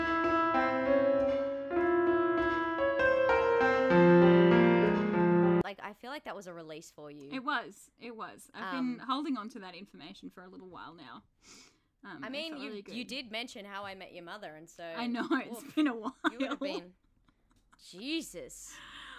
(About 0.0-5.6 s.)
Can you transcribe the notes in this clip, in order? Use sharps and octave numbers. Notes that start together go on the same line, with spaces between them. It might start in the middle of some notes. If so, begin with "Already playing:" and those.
Already playing: E4
E4
C4
C#4
F4
E4
E4
E4
C#5
C5
A#4
C4
F3
G3
A#3
G#3
F3
G3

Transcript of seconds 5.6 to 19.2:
like I feel like that was a release for you. It was. It was. I've Um, been holding on to that information for a little while now. Um, I mean, you really you did mention how I met your mother, and so I know it's been a while. you would have been. Jesus,